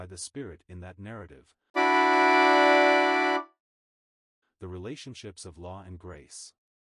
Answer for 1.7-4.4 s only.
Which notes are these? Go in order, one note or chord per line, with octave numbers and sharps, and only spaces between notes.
D4 E4 F#4 D5 B5 D6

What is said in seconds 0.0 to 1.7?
the Spirit in that narrative,